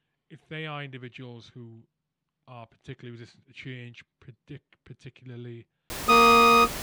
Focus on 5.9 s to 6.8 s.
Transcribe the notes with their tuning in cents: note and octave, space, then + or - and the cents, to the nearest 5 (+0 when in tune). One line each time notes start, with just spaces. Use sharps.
A#3 +0 D#6 +0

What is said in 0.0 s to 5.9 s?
if they are individuals who are particularly resistant to change, predict, particularly